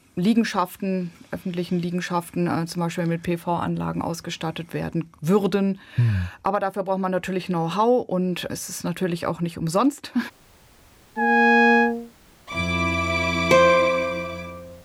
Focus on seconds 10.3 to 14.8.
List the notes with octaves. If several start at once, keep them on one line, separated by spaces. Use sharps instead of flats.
A#3 G#5
F2 E4 D6
C5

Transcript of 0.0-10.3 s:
Liegenschaften, öffentlichen Liegenschaften äh, zum Beispiel mit PV-Anlagen ausgestattet werden würden. Hm. Aber dafür braucht man natürlich Know-how und es ist natürlich auch nicht umsonst.